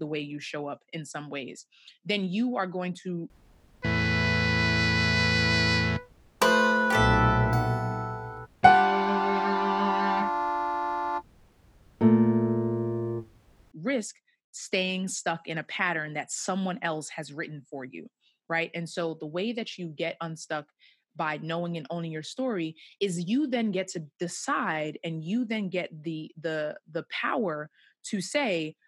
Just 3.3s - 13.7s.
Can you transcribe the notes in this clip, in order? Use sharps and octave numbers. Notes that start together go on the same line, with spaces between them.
E2 A2 B4
F3 A3 B4 C5
B1 A#2 G4 A4 E5
F#5
G3 D4 F4 F#5
A#2 A3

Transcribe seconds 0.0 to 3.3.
the way you show up in some ways, then you are going to